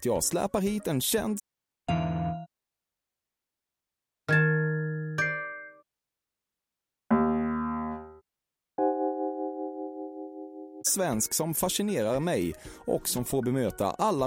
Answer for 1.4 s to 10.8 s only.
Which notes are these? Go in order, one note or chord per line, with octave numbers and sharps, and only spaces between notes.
E2 G#2 D3 E3 F5
D#3 A5 F6 G#6 A6
D5 G6 C7
D#2
D#4 G4 C5 F#5 G#5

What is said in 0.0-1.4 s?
jag släpar hit en känd